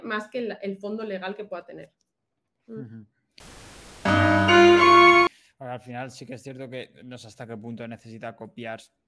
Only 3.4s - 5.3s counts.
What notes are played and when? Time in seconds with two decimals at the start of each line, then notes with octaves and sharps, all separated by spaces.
4.05 G2 D#4
4.48 F4 F#6 C#7 F7
4.77 F4 C#6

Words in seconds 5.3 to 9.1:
Al final sí que es cierto que no sé hasta qué punto necesita copiar